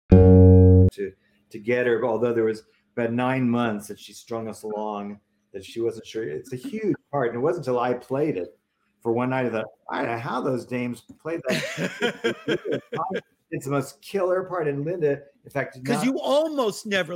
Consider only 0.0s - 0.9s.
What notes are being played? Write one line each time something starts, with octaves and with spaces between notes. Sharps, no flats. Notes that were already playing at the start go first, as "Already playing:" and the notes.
F#2